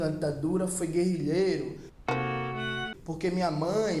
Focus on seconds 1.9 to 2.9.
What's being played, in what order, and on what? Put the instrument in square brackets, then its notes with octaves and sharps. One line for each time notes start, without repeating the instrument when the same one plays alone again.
[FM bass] C3 [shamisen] D#3 F3 [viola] A#3 A4 [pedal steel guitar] F#4
[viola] A3 F#5